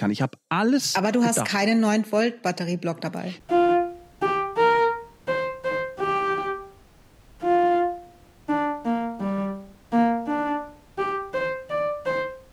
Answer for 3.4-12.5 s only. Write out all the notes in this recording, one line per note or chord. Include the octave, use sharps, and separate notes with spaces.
F4
G4
A#4
C5
C5
G4
F4
D4
A#3
G3
A#3
D4
G4
C5
D5
C5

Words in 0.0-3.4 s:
kann. Ich habe alles aber du hast keinen 9 Volt Batterieblock dabei.